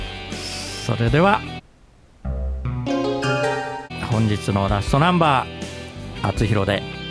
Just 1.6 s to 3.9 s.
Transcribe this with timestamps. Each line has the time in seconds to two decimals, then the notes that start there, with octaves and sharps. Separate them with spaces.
2.25 C2
2.65 B2
2.86 C#4 F4 C5
3.04 G#4
3.22 C3 D5 G#5 F6 G6 D#7
3.43 A4 G5 A#5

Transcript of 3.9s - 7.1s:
本日のラストナンバー「あつひろで